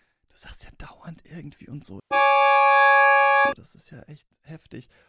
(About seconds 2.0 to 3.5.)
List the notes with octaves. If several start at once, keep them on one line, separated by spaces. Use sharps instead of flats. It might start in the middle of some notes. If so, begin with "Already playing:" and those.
C#5 G#5 D6